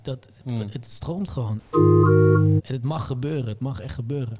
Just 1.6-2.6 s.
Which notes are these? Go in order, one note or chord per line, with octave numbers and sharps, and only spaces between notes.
G#2 D#3 F4 G#4
F#4 A#4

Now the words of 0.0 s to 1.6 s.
Dat het, Mm. het stroomt gewoon.